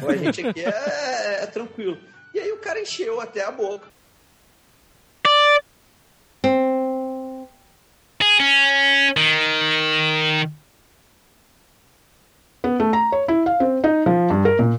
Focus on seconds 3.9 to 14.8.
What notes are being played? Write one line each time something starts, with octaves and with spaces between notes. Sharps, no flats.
D5
C4
G#4
C#4
D#3
B3
A3
A#5
C#5
E4
F5
C4
D#4
F3
G2
A#4
A#2